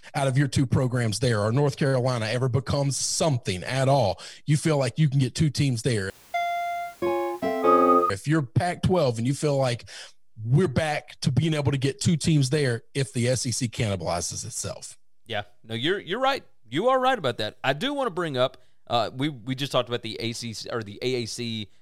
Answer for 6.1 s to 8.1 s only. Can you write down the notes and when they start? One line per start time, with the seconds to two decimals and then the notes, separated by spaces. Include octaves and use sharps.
6.34 F5
7.02 F4 C#5 G#5
7.42 C4 A4 E5 F5
7.64 F2 C#4 D#6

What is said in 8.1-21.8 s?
If you're Pac-12 and you feel like we're back to being able to get two teams there if the SEC cannibalizes itself. Yeah, no, you're you're right. You are right about that. I do want to bring up. Uh, we we just talked about the ACC or the AAC.